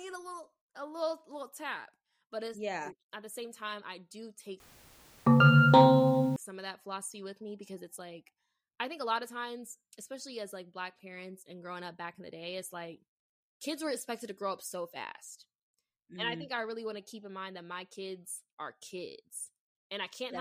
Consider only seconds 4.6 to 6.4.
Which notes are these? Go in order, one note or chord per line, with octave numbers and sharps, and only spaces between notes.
C#3 A#3
D3 F6
C4 A#5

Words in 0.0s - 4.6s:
need a little a little little tap. But it's, yeah, at the same time, I do take